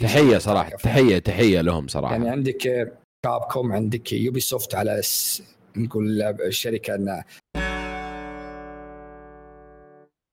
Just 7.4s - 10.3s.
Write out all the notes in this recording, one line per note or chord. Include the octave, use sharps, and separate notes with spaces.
A1 D3 F#3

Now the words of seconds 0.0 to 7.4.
في تحية صراحة. تحيه تحية لهم صراحة. يعني عندك Capcom عندك Ubisoft على نقول الشركة إن